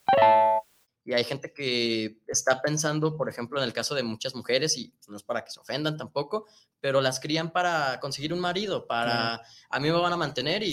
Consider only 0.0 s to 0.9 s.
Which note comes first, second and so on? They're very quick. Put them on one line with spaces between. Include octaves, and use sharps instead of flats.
G5 C#5 E5 A5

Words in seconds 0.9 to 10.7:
Y hay gente que está pensando, por ejemplo, en el caso de muchas mujeres, y no es para que se ofendan tampoco, pero las crían para conseguir un marido, para a mí me van a mantener y